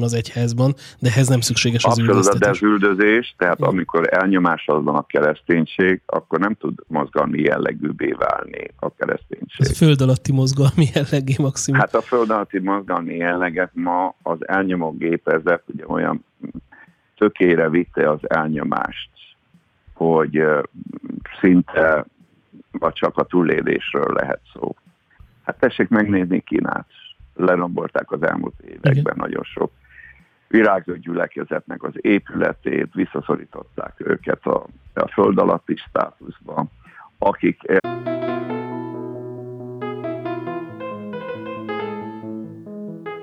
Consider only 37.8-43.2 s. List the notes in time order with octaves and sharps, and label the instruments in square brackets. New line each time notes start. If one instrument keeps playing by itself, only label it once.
[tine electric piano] B2 [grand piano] F4
[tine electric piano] B2 [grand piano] E4
[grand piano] E4
[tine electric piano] B3 [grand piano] F4
[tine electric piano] B2 [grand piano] A4
[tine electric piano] E4
B2
B2
B2
B2
[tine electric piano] B2 [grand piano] G#4
[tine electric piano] B2 [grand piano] E4
[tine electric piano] E4 [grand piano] F4
[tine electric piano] E3 [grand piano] F4
[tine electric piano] A2
[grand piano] C5
[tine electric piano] G#3
[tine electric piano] E3 [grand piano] B4
[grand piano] C5
B4
[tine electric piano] A2
[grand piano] C5
[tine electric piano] A2
[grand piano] G#4
[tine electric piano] G#3 [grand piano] A4
[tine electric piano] A2
A2
E3
G#3
E3
[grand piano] G#4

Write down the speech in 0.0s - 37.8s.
az egyházban, de ehhez nem szükséges az Abszolút, üldöztetés. de az üldözés, tehát amikor elnyomással van a kereszténység, akkor nem tud mozgalmi jellegűbbé válni a kereszténység. Ez a föld alatti mozgalmi jellegé maximum. Hát a föld alatti mozgalmi jelleget ma az elnyomó gépezet ugye olyan tökére vitte az elnyomást, hogy szinte vagy csak a túlélésről lehet szó. Hát tessék megnézni Kínát. Lerombolták az elmúlt években Igen. nagyon sok virágzó gyülekezetnek az épületét, visszaszorították őket a, a föld alatti státuszba, akik